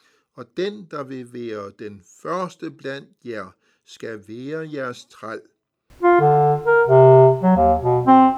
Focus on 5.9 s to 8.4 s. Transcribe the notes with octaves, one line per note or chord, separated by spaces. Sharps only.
F4
D3
A#4
C3
F#3
D#2
B2
C4